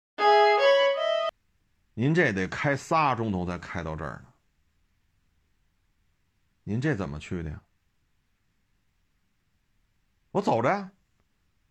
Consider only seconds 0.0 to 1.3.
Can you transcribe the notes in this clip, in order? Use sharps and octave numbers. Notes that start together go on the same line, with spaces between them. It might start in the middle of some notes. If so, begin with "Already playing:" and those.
G#4 E5
C#5 B5
D#5 E5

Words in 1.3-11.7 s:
您这得开仨钟头才开到这儿呢。您这怎么去的呀？我走着呀。